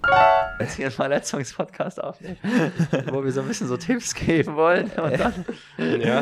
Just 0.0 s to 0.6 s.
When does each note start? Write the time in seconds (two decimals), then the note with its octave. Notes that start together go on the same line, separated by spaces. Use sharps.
0.04 F6
0.08 C#5
0.12 F#5
0.16 A5
0.20 E5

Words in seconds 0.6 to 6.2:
jetzt hier einen Verletzungspodcast aufnehmen, wo wir so ein bisschen so Tipps geben wollen. Und dann, Ja.